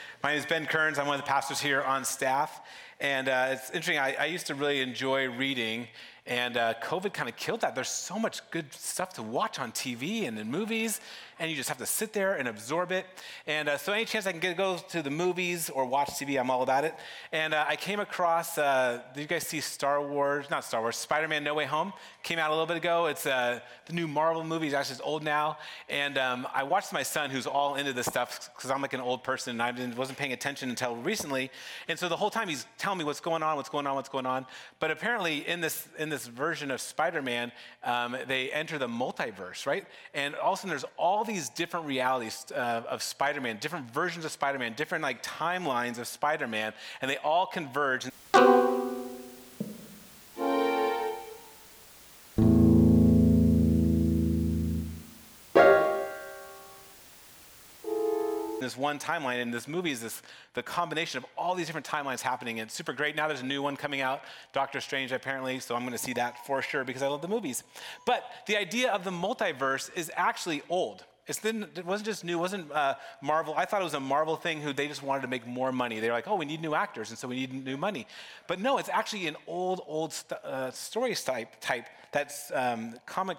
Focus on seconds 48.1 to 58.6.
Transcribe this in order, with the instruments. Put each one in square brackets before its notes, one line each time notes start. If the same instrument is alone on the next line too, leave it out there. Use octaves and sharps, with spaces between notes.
[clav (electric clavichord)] B3 C4 F#4 G4
[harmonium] A#3 C#4 F4 [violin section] A4 A#4 G5
[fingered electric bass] E2 A2
[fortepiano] G4 C#5 D#5 F5
[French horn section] E4 F4 G#4 A4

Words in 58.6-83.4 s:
this one timeline. And this movie is this the combination of all these different timelines happening. And it's super great. Now there's a new one coming out, Doctor Strange, apparently, so I'm going to see that for sure because I love the movies. But the idea of the multiverse is actually old. It wasn't just new, it wasn't uh, Marvel. I thought it was a Marvel thing who they just wanted to make more money. They're like, oh, we need new actors, and so we need new money. But no, it's actually an old, old st- uh, story type, type that um, comic